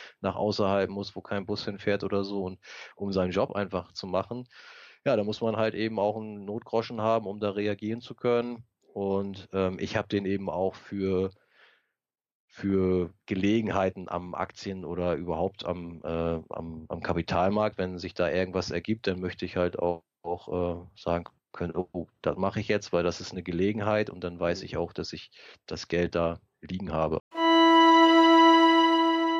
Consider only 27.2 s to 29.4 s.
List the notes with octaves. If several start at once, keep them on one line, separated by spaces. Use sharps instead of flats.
E4 B5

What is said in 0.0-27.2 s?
nach außerhalb muss, wo kein Bus hinfährt oder so und um seinen Job einfach zu machen. Ja, da muss man halt eben auch einen Notgroschen haben, um da reagieren zu können. Und ähm, ich habe den eben auch für für Gelegenheiten am Aktien oder überhaupt am, äh, am, am Kapitalmarkt. Wenn sich da irgendwas ergibt, dann möchte ich halt auch, auch äh, sagen können, oh, das mache ich jetzt, weil das ist eine Gelegenheit und dann weiß ich auch, dass ich das Geld da liegen habe.